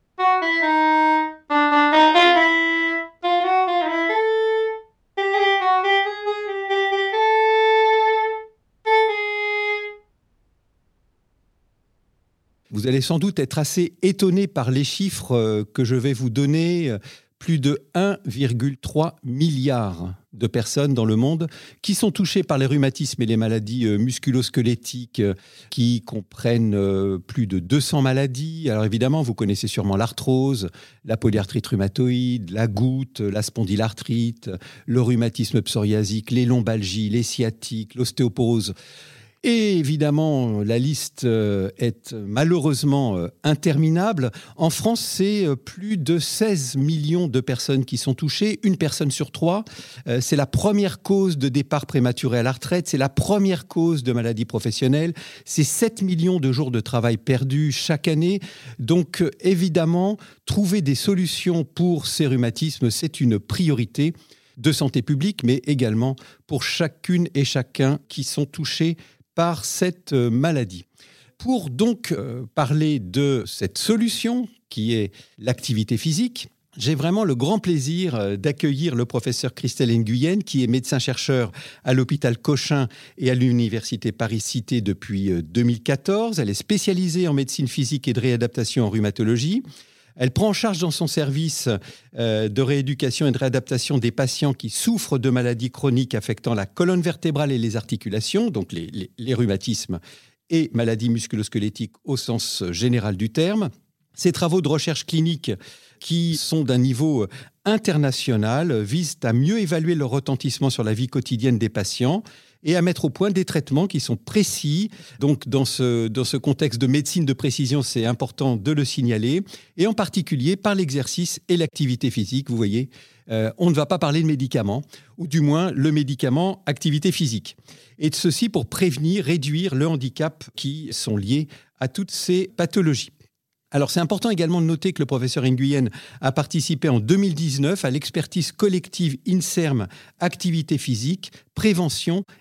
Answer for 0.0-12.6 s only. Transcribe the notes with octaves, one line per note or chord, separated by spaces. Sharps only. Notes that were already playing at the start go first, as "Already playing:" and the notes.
F#4
E4
D#4
D4
D4
D#4
F4
E4
F4
F4
F#4
F4
D#4
E4
A4
G4
G#4
G4
F#4
G4
G#4
G#4
G4
G4
G4
A4
A4
G#4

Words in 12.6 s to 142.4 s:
Vous allez sans doute être assez étonné par les chiffres euh, que je vais vous donner. Plus de 1,3 milliard de personnes dans le monde qui sont touchées par les rhumatismes et les maladies euh, musculosquelettiques qui comprennent plus de 200 maladies. Alors évidemment, vous connaissez sûrement l'arthrose, la polyarthrite rhumatoïde, la goutte, la spondylarthrite, le rhumatisme psoriasique, les lombalgies, les sciatiques, l'ostéoporose. Et évidemment, la liste euh, est malheureusement euh, interminable. En France, c'est euh, plus de 16 millions de personnes qui sont touchées, une personne sur trois. C'est la première cause de départ prématuré à la retraite, c'est la première cause de maladie professionnelle, c'est 7 millions de jours de travail perdus chaque année. Donc évidemment, trouver des solutions pour ces rhumatismes, c'est une priorité de santé publique, mais également pour chacune et chacun qui sont touchés par cette euh, maladie. Pour donc euh, parler de cette solution qui est l'activité physique, j'ai vraiment le grand plaisir euh, d'accueillir le professeur Christelle Nguyen, qui est médecin-chercheur à l'hôpital Cochin et à l'université Paris-Cité depuis 2014. Elle est spécialisée en médecine physique et de réadaptation en rhumatologie. Elle prend en charge dans son service euh, de rééducation et de réadaptation des patients qui souffrent de maladies chroniques affectant la colonne vertébrale et les articulations, donc les, rhumatismes et maladies musculosquelettiques au sens général du terme. Ses travaux de recherche clinique qui sont d'un niveau international visent à mieux évaluer le retentissement sur la vie quotidienne des patients et à mettre au point des traitements qui sont précis. Donc dans ce, dans ce contexte de médecine de précision, c'est important de le signaler, et en particulier par l'exercice et l'activité physique. Vous voyez, euh, on ne va pas parler de médicaments, ou du moins le médicament activité physique. Et de ceci pour prévenir, réduire le handicap qui sont liés à toutes ces pathologies. Alors c'est important également de noter que le professeur Nguyen a participé en 2019 à l'expertise collective INSERM Activité physique, prévention